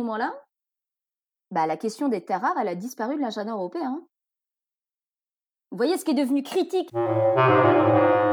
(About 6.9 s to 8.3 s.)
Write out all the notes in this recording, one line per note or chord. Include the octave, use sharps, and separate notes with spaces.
A#2
A2
C3
G#2
A#2
A#2
A2
G#2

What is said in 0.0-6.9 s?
moment-là, bah, la question des terres rares, elle a disparu de l'agenda européen. Vous voyez, ce qui est devenu critique